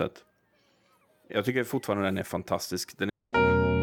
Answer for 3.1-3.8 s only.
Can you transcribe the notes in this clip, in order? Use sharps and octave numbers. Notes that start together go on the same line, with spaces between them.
E2 B2 F#3 A3 C#4 A#4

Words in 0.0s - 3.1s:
sätt. Jag tycker fortfarande den är fantastisk. Den